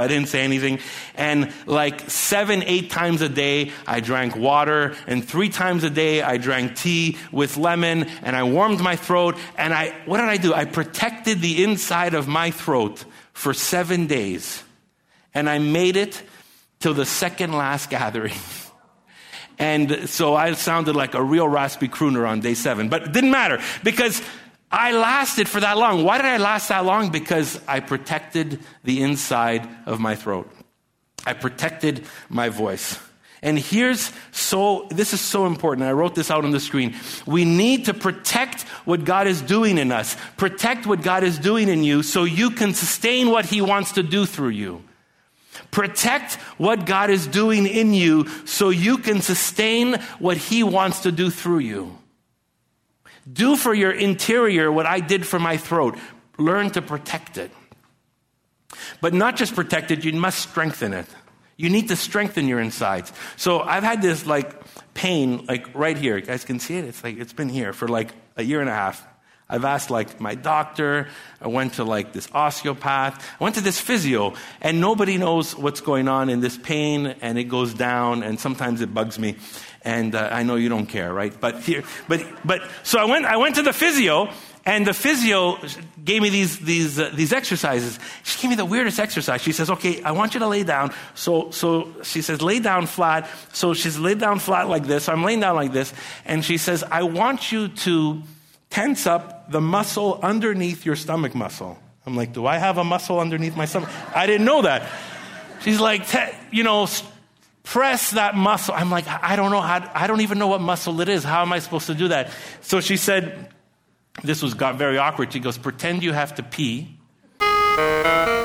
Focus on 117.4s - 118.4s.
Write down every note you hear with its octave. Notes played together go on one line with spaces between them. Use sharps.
G#4
D#3
E3
A#3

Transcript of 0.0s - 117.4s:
I didn't say anything. And like seven, eight times a day, I drank water. And three times a day, I drank tea with lemon. And I warmed my throat. And I, what did I do? I protected the inside of my throat for seven days. And I made it till the second last gathering. And so I sounded like a real raspy crooner on day seven. But it didn't matter because I lasted for that long. Why did I last that long? Because I protected the inside of my throat. I protected my voice. And here's so, this is so important. I wrote this out on the screen. We need to protect what God is doing in us. Protect what God is doing in you so you can sustain what He wants to do through you. Protect what God is doing in you so you can sustain what He wants to do through you. Do for your interior what I did for my throat. Learn to protect it. But not just protect it, you must strengthen it. You need to strengthen your insides. So I've had this like pain like right here. You guys can see it? It's like it's been here for like a year and a half. I've asked like my doctor. I went to like this osteopath. I went to this physio and nobody knows what's going on in this pain and it goes down and sometimes it bugs me. And uh, I know you don't care, right? But here, but, but, so I went, I went to the physio, and the physio gave me these, these, uh, these exercises. She gave me the weirdest exercise. She says, okay, I want you to lay down. So, so she says, lay down flat. So she's laid down flat like this. So I'm laying down like this. And she says, I want you to tense up the muscle underneath your stomach muscle. I'm like, do I have a muscle underneath my stomach? I didn't know that. She's like, you know, press that muscle. I'm like, I don't know how, I don't even know what muscle it is. How am I supposed to do that? So she said, this was got very awkward. She goes, pretend you have to pee